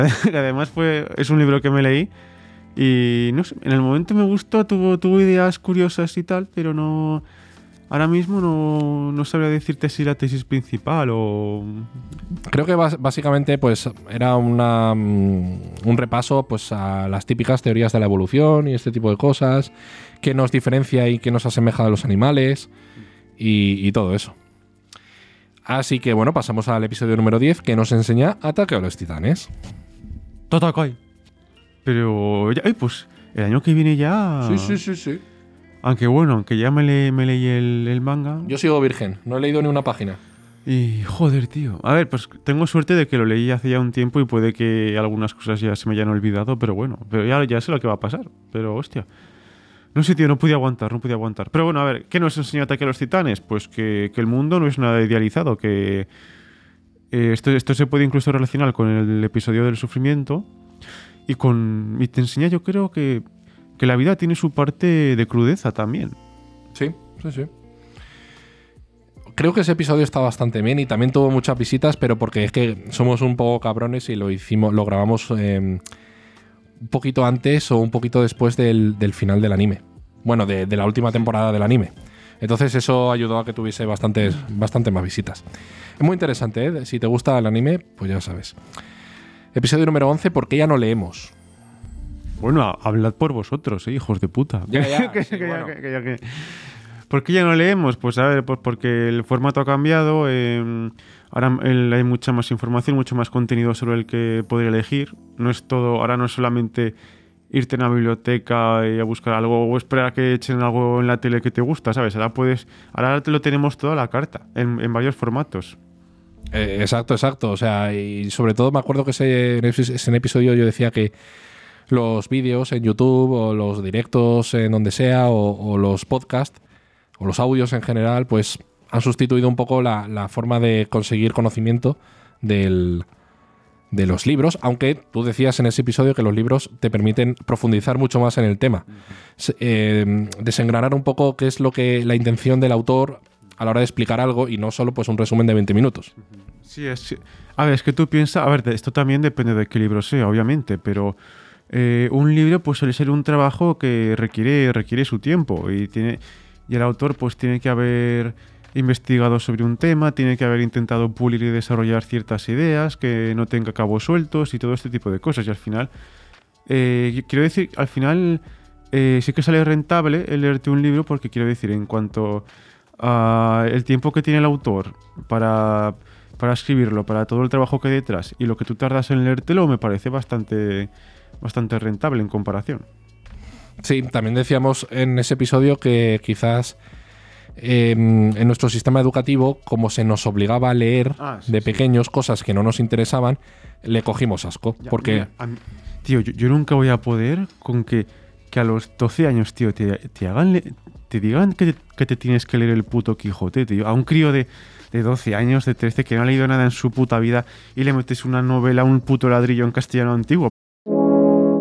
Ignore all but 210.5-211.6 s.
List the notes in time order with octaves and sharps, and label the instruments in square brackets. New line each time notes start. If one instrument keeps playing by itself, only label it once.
[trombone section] E3 G#3 C#4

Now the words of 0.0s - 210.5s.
Que además fue, es un libro que me leí y no sé, en el momento me gustó, tuvo, tuvo ideas curiosas y tal, pero no... Ahora mismo no, no sabría decirte si la tesis principal o... Creo que básicamente pues era una, mm, un repaso pues a las típicas teorías de la evolución y este tipo de cosas, qué nos diferencia y qué nos asemeja a los animales y, y todo eso. Así que bueno, pasamos al episodio número 10 que nos enseña Ataque a los Titanes. Totakai. Pero, ya, ay, pues el año que viene ya... sí, sí. Aunque bueno, aunque ya me, le- me leí el, el manga. Yo sigo virgen, no he leído ni una página. Y joder, tío. A ver, pues tengo suerte de que lo leí hace ya un tiempo y puede que algunas cosas ya se me hayan olvidado, pero bueno, pero ya, ya sé lo que va a pasar. Pero hostia. No sé, tío, no podía aguantar, no podía aguantar. Pero bueno, a ver, ¿qué nos enseña Ataque a los Titanes? Pues que, que el mundo no es nada idealizado, que eh, esto, esto se puede incluso relacionar con el episodio del sufrimiento y con y te enseña yo creo que, que la vida tiene su parte de crudeza también. Sí, sí, sí. Creo que ese episodio está bastante bien y también tuvo muchas visitas, pero porque es que somos un poco cabrones y lo hicimos, lo grabamos eh, un poquito antes o un poquito después del, final del anime. Bueno, de, de la última temporada del anime. Entonces eso ayudó a que tuviese bastantes, bastante más visitas. Es muy interesante, ¿eh? Si te gusta el anime, pues ya sabes. Episodio número 11, ¿por qué ya no leemos? Bueno, ha- hablad por vosotros, eh, hijos de puta. Ya, ya, Que- sí, que ya- bueno. que- que ya que- ¿Por qué ya no leemos? Pues a ver, pues porque el formato ha cambiado. eh, ahora el- hay mucha más información, mucho más contenido sobre el que poder elegir. No es todo, ahora no es solamente irte a una biblioteca y a buscar algo o esperar a que echen algo en la tele que te gusta, ¿sabes? Ahora puedes, ahora te lo tenemos todo a la carta, en, en varios formatos. Eh, exacto, exacto. O sea, y sobre todo me acuerdo que ese, en ese ese episodio yo decía que los vídeos en YouTube o los directos en donde sea o, los podcasts o los audios en general, pues han sustituido un poco la, forma de conseguir conocimiento del, de los libros, aunque tú decías en ese episodio que los libros te permiten profundizar mucho más en el tema, eh, desengranar un poco qué es lo que la intención del autor a la hora de explicar algo y no solo pues un resumen de 20 minutos. Sí, es. A ver, es que tú piensas. A ver, esto también depende de qué libro sea, obviamente, pero eh, un libro pues suele ser un trabajo que requiere, requiere su tiempo y tiene y el autor pues tiene que haber investigado sobre un tema, tiene que haber intentado pulir y desarrollar ciertas ideas, que no tenga cabos sueltos y todo este tipo de cosas. Y al final, eh, quiero decir, al final eh, sí que sale rentable el leerte un libro porque quiero decir, en cuanto a el tiempo que tiene el autor para, para escribirlo, para todo el trabajo que hay detrás y lo que tú tardas en leértelo, me parece bastante, bastante rentable en comparación. Sí, también decíamos en ese episodio que quizás em, en nuestro sistema educativo, como se nos obligaba a leer Ah, sí, de sí. pequeños cosas que no nos interesaban, le cogimos asco. Ya, porque mira, a mí- tío, yo, yo nunca voy a poder con que, que a los 12 años, tío, te, te hagan le- te digan que te, que te tienes que leer el puto Quijote, tío. A un crío de, de 12 años, de 13, que no ha leído nada en su puta vida y le metes una novela, un puto ladrillo en castellano antiguo.